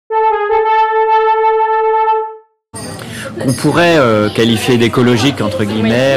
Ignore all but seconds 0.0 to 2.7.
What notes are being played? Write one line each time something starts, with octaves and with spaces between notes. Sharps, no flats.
A4
G#4
A4
A4
A4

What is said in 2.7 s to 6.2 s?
qu'on pourrait euh, qualifier d'écologique entre guillemets.